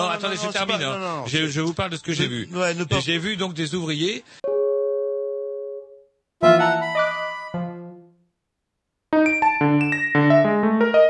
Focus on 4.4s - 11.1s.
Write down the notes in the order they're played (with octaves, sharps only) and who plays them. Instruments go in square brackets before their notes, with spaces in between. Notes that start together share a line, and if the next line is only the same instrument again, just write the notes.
[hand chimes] G#4 C#5
[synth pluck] E3 F3 A#3 [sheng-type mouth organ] F4 E5
[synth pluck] E5 A5 A#5 [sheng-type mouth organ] F#5
[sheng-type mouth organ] B5
[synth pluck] D#5 D6 F#6
F3
[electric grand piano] D#4
D7
A5
D3
E7
A#6
D3
E5
G#3
A3
A#4
D#5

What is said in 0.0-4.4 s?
non, Attendez, je termine. pas- hein. Je, je vous parle de ce que j'ai vu. ouais, j'ai vu donc des ouvriers